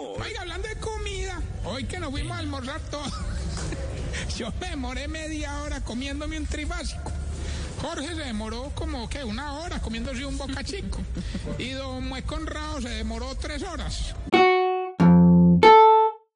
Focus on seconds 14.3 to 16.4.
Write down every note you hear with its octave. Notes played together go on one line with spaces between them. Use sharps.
F#4
F2
A4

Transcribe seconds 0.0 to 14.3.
Oiga, hablando de comida, hoy que nos fuimos a almorzar yo me demoré media hora comiéndome un trifásico. Jorge se demoró como que una hora comiéndose un boca chico. Y don Mue Conrado se demoró tres horas.